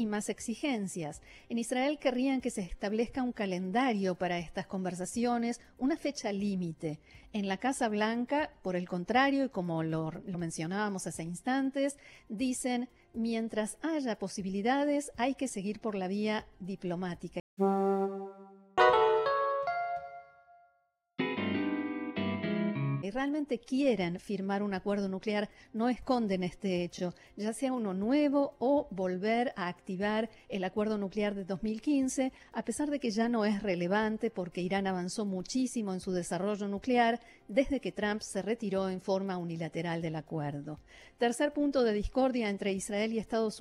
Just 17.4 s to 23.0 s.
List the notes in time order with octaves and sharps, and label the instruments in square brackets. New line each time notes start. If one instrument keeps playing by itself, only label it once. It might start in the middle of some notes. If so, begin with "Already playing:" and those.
[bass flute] G3
[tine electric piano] F#4 A#4 B4 D#5 B5
A4
C#5
F5
[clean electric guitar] C4 F#4 G#4 B4
G2 A3 C4 D4 D#4 F4
B3 D4 D#4 G4
G2 G3 A#3 B3 E4
F3 G#3 E4
C#3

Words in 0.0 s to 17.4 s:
más exigencias. En Israel querrían que se establezca un calendario para estas conversaciones, una fecha límite. En la Casa Blanca, por el contrario, y como lo, mencionábamos hace instantes, dicen mientras haya posibilidades, hay que seguir por la vía diplomática